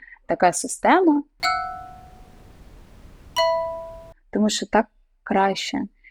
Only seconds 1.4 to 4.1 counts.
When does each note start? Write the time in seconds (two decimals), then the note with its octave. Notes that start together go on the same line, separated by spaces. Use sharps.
1.43 F5 F#5 E6 F#6
3.37 E5 B5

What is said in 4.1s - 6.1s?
тому що так краще.